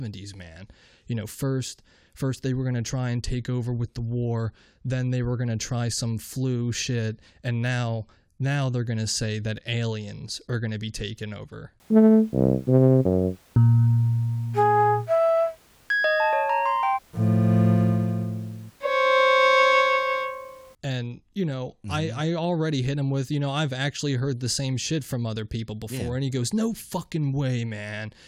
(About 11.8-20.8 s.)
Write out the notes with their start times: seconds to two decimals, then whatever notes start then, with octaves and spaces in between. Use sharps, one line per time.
11.91 A3
12.33 C2
12.68 C3
13.05 F#2
13.56 A#2
14.55 G#4
15.08 E5
15.90 G#6
16.04 D#5
16.20 A5
16.33 C#5
16.49 A#5
16.66 C6
16.83 G5
17.14 A2 F3
18.84 C5 C#5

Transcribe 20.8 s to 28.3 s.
And, you know, I, mm-hmm. I already hit him with, you know, I've actually heard the same shit from other people before. Yeah. And he goes, no fucking way, man.